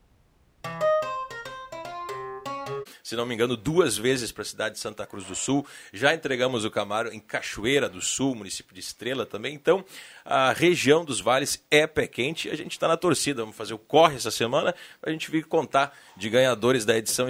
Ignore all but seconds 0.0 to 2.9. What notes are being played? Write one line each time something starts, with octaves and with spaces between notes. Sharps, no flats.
E3
D#5
C5
A#4
C5
E4
F4
C3
C#4
C#3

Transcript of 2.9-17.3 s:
se não me engano, duas vezes para a cidade de Santa Cruz do Sul. Já entregamos o Camaro em Cachoeira do Sul, município de Estrela também. Então, a região dos vales é pé quente. A gente está na torcida. Vamos fazer o corre essa semana para a gente vir contar de ganhadores da edição